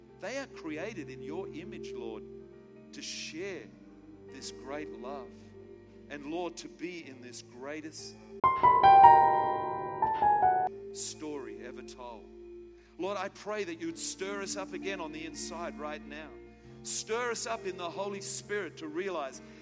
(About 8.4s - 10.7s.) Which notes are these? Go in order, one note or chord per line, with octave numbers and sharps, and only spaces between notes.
C6
B5
G5
A#5
A5
G#5
F#5